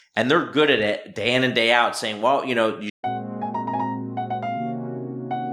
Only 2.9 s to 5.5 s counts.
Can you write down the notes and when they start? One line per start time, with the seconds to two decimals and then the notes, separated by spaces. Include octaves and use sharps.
3.03 A#2 G#3 C4 F#4 F#5
3.42 G#5
3.54 A#5
3.67 A#5
3.73 G#5
3.79 A#5
4.17 F#5
4.30 F#5
4.42 F5
4.56 C3 D#3 A#3 C#4 F#4
5.31 F#5